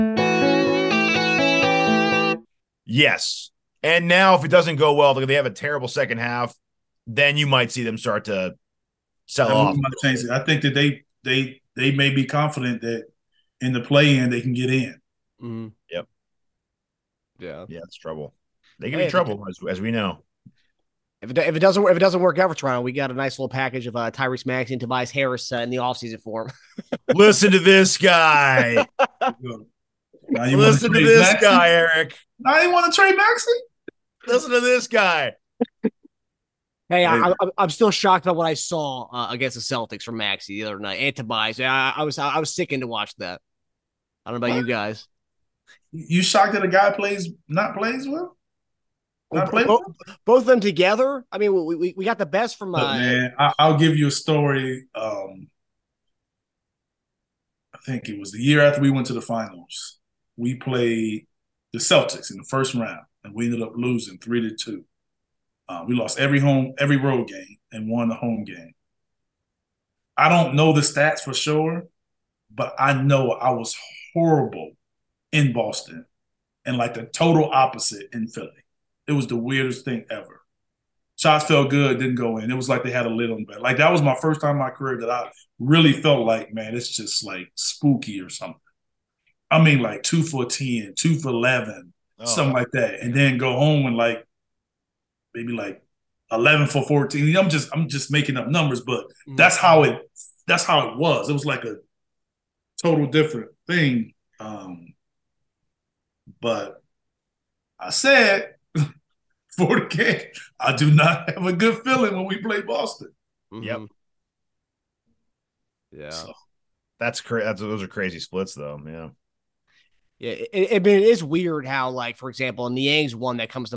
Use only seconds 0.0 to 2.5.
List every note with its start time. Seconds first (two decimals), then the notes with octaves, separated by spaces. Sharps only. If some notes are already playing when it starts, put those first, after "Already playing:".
Already playing: A3
0.17 E3 F#4
0.41 C#4
0.67 E3
0.91 A3 G4
1.08 E4
1.14 E3 F#4
1.38 C#4 E4
1.62 E3 G4
1.87 A3
2.12 E3